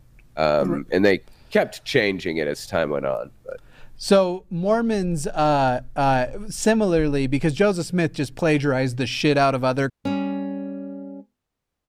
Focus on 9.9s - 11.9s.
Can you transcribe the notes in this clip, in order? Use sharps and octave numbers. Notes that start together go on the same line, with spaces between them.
G3 C#4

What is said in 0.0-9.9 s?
um, and they kept changing it as time went on, but. So Mormons, uh, uh, similarly, because Joseph Smith just plagiarized the shit out of other